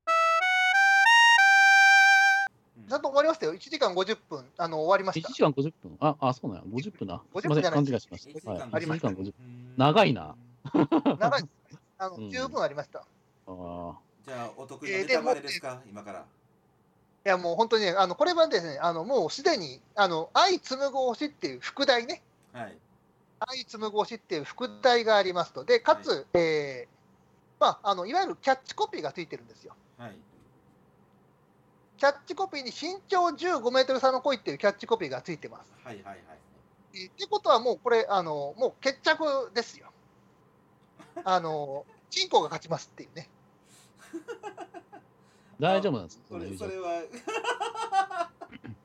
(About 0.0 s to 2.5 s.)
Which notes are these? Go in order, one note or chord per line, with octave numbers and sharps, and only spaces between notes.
E5
F#5
G5
A#5
G5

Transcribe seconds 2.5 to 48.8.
うんちゃんと終わりましたよ。1時間50分、あの終わりまし1た。時間50分。あ、あ、そうなんや。50分だ。すいません、50勘違いしま1時した。はい。間1時間50分。うん長いな。長いですね。あのうん十分ありました。いあじゃあ、お得意のネタバレですか、今から。や、もう本当にね、あのこれはですね、あのもうすでに、あの愛紡ぐ推しっていう副題ね、はい。愛紡ぐ推しっていう副題がありますので、かつ、えーまあ、あのいわゆるキャッチコピーがついてるんですよ。はい。キャッチコピーに身長15メートル差の恋っていうキャッチコピーがついてます。はいはいはい。えーってことはもうこれ、あのもう決着ですよ。あの、チンコが勝ちますっていうね。大丈夫なんですか？これ、それそ れは、